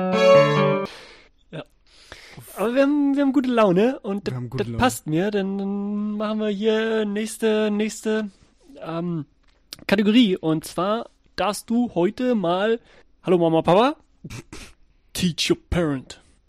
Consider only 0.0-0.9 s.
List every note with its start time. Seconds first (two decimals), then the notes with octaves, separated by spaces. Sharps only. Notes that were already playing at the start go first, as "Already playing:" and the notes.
Already playing: F#3
0.13 A3 C#5
0.35 D3
0.56 G3